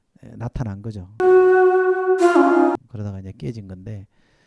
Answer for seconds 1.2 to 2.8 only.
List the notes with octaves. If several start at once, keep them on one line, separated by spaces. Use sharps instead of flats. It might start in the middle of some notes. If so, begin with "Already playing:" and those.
Already playing: F#4
F4
C#4
D#4